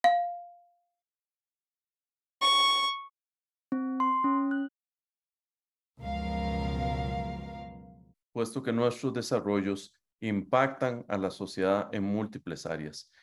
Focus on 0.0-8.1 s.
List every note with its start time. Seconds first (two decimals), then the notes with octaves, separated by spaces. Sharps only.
0.04 F5
2.41 C#6
3.72 C4
4.00 C6
4.24 C#4
4.51 F#6
6.01 C#2 F#2 B2 F3 A#4 F5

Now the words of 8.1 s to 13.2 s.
puesto que nuestros desarrollos impactan a la sociedad en múltiples áreas.